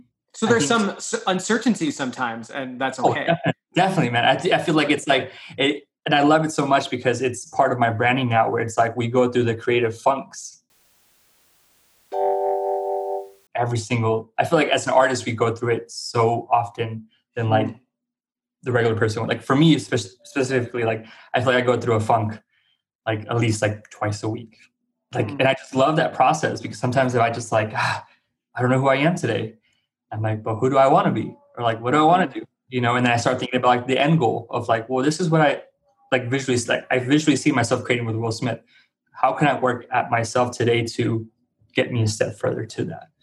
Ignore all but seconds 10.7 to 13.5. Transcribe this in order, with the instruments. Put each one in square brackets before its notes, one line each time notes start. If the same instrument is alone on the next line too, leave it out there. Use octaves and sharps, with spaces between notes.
[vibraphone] G4 B4 D5 F#5 G5 A5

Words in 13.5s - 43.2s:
every single. I feel like as an artist, we go through it so often than like mm-hmm. the regular person. Like for me spe- specifically, like I feel like I go through a funk like at least like twice a week like mm-hmm. and i just love that process because sometimes if i just like ah, i don't know who i am today i'm like but who do i want to be or like what do i want to do you know and then i start thinking about like the end goal of like well this is what i like visually like i visually see myself creating with will smith how can i work at myself today to get me a step further to that